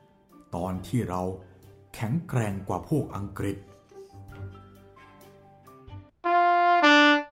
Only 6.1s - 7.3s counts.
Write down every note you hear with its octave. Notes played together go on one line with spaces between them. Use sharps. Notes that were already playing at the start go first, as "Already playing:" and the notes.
F4
D4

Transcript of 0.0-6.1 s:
ตอนที่เราแข็งแกร่งกว่าพวกอังกฤษ